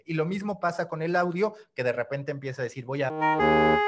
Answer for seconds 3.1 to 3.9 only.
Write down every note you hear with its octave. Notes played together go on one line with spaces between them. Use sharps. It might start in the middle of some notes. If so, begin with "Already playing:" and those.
Already playing: D#3
A#4
D#2 G#4